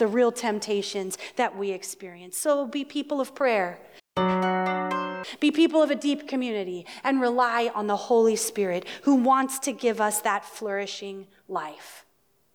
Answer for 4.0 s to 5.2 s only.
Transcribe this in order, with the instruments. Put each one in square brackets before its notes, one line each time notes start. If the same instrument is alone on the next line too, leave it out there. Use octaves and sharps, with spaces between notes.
[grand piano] F#3 [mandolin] D4
[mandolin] F#4
D4
C5